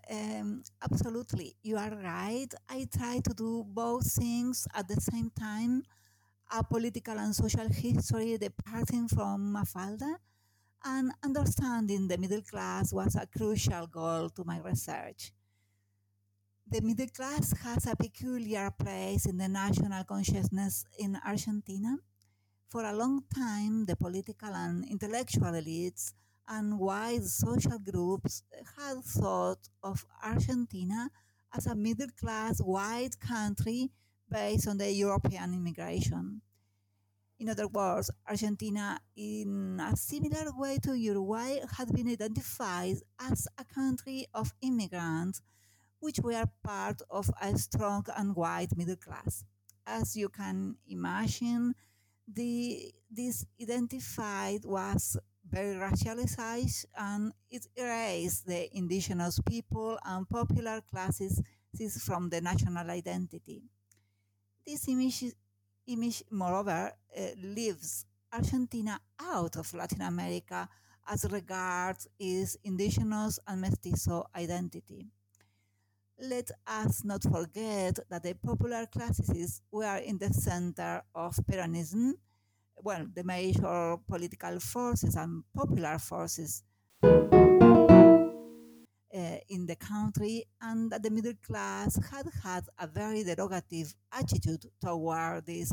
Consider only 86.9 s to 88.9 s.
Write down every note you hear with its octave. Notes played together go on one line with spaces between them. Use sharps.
D#2 C#3 F3 G#3 B4
D#2 C#3 F3 G#3 F#4
A#2 F#3 A#3 F4
E4
A#2 F#3 A#3 E4